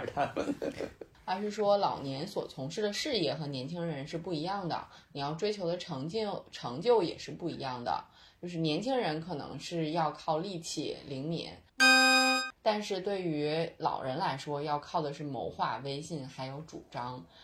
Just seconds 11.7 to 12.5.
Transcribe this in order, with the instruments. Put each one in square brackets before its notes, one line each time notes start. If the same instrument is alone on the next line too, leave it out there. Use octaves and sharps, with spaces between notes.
[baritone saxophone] C4 [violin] D#6 [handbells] G6